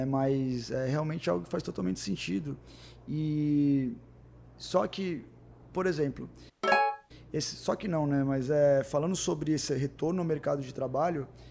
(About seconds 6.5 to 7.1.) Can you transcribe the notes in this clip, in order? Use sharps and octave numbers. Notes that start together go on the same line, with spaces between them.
A4 C#5 G#5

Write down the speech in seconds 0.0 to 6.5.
Mas é realmente algo que faz totalmente sentido. E só que, por exemplo,